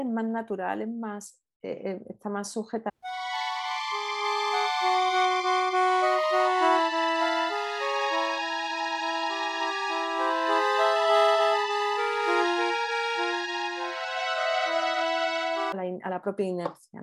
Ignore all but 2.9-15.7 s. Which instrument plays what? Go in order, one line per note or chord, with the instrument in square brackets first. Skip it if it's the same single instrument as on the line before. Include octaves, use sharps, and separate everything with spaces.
[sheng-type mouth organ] F#5 [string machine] B5 C#6
[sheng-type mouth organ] A5
[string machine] C6 D6
[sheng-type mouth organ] A5
[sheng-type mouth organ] G#4 [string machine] C6 D6
[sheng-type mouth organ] A5
F#5
F#4
F#4
F#4
[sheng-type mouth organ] F#4 [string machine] B5 C#6
[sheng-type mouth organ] D#5 [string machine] A#5 C6
[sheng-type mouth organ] F#4 [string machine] A5 B5
[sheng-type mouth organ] E4
E4
F5
[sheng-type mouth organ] G#4 [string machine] G#5 A#5
[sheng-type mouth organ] C#5
E4
E4
E4
E4
G4
G4
E4
[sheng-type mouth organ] C5 [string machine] A5 B5
[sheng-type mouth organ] G#4
E5
G#4
G#4
G#4
[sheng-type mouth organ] A#4 [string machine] G#5 A#5
[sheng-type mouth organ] F4
A#4
A#4
F4
F4
[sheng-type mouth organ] C5 [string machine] E5 F#5
[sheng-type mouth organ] C5
D#5
E4
E4
E4
G4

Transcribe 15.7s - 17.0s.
a la, propia inercia.